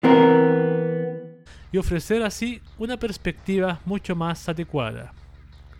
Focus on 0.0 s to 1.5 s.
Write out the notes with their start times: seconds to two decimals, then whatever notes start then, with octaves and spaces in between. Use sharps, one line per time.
0.03 E3 B3 C4 A#4